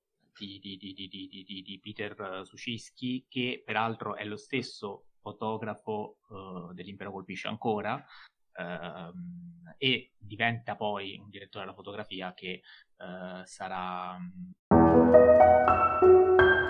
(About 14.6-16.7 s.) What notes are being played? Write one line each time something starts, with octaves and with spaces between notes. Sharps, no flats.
E2
B3
D#5
F#5
E6
F#4
G6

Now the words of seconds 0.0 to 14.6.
di, di, di, di, Peter Sucischi, che peraltro è lo stesso fotografo eh, dell'Impero colpisce ancora, eh, e diventa poi un direttore della fotografia che eh, sarà